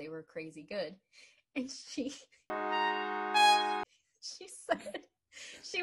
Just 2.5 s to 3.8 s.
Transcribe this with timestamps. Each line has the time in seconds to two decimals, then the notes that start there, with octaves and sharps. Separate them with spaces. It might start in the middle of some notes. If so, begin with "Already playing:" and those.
Already playing: G#3 D#4 F#4
2.72 A#5
3.35 G#5